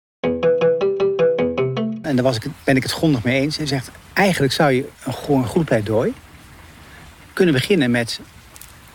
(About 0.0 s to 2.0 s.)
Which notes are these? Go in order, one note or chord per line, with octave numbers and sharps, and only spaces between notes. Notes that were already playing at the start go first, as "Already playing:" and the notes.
E2
E3
E3
G3
G3
E3
E2
C3
A3